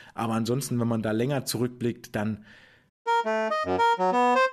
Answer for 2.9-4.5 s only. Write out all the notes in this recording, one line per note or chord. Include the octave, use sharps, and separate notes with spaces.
A#4
A3
D#5
F#2
A#4
F#3
B3
C5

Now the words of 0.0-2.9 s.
Aber ansonsten, wenn man da länger zurückblickt, dann